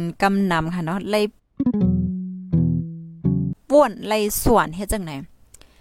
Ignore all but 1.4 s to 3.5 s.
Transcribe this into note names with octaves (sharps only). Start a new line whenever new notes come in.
C#4
B3
G#3
E2 B2 F#3
E2 B2 E3
E2 C#3 F#3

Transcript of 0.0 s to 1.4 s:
กำนำค่ะเนาะเลย